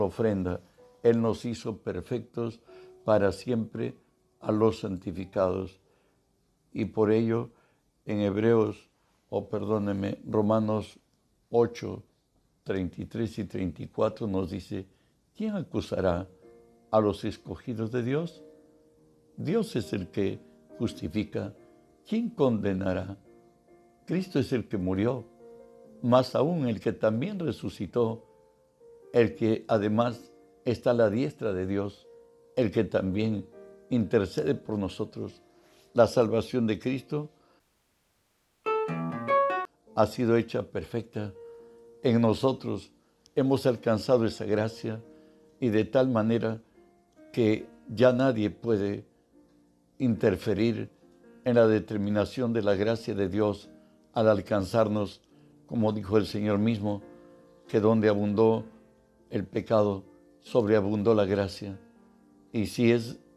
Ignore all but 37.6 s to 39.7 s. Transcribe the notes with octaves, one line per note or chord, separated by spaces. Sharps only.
A4
E2
A#2
C#5
F#4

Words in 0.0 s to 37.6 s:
ofrenda Él nos hizo perfectos para siempre a los santificados y por ello en Hebreos, o perdóneme, Romanos 8, 33 y 34 nos dice, ¿quién acusará a los escogidos de Dios? Dios es el que justifica. ¿Quién condenará? Cristo es el que murió, más aún el que también resucitó, el que además está a la diestra de Dios, el que también intercede por nosotros. La salvación de Cristo